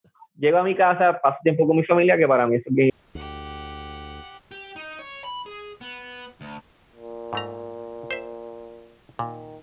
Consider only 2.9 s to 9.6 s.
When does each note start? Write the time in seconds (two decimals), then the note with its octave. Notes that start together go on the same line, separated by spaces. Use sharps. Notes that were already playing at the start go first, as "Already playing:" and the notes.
3.15 D2 G4 F#5
4.52 G4
4.76 D#4
4.99 C#5
5.24 B5
5.46 G#4
5.81 B3
6.41 D2
6.93 A#2
7.33 G#2 A3 A#5
8.11 C5 E5
9.19 A#2 D#3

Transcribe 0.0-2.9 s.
llego a mi casa, paso tiempo con mi familia, que para mí eso es bien